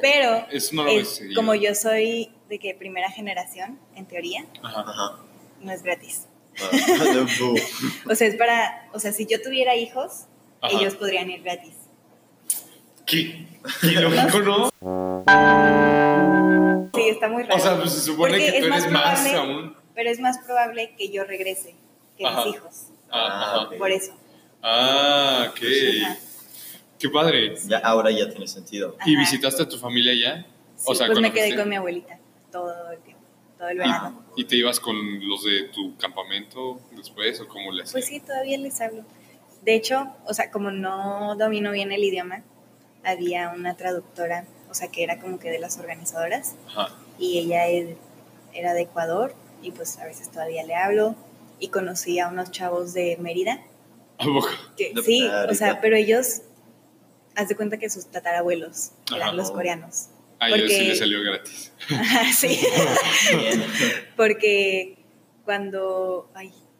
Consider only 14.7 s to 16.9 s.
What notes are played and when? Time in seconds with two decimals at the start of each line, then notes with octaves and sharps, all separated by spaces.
14.83 F#2
15.28 D#2 D3 G#3 G5 B5 G6
16.14 F#3 D#4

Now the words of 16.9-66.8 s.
Sí, está muy raro. O sea, pues se supone Porque que tú es más eres más probable- aún. Pero es más probable que yo regrese que Ajá. mis hijos. Ah, ajá. ok. Por eso. Ah, ok. Ajá. Qué padre. Ya, ahora ya tiene sentido. ¿Y Ajá. visitaste a tu familia ya? Sí, O sea, pues me quedé con mi abuelita todo el tiempo, todo el ¿Y, verano. y te ibas con los de tu campamento después o cómo le hacías? Pues sí, todavía les hablo. De hecho, o sea, como no domino bien el idioma, había una traductora, o sea, que era como que de las organizadoras, Ajá. y ella era de Ecuador, y pues a veces todavía le hablo, y conocí a unos chavos de Mérida, que De sí, o sea, pero ellos, haz de cuenta que sus tatarabuelos eran Ajá. los coreanos. A ellos sí Porque- les salió gratis. Sí. Porque cuando, ay,